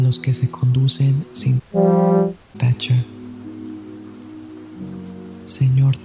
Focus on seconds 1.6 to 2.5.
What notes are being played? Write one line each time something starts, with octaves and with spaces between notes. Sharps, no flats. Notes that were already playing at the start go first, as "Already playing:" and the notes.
F3 G3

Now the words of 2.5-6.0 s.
tacha. Señor